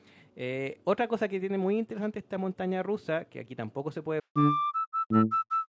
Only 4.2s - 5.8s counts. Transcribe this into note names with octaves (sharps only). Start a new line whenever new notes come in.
D3 D6
E6
E6
A2 E6
E6
E6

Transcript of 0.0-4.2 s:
Eh, otra cosa que tiene muy interesante esta montaña rusa, que aquí tampoco se puede